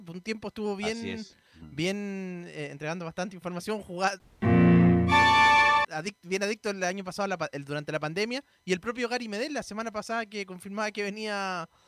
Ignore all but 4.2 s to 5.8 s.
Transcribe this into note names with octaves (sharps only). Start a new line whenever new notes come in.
F2 A#2
D5 A5 C#6 D6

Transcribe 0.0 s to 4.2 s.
Un tiempo estuvo bien, bien eh, entregando bastante información,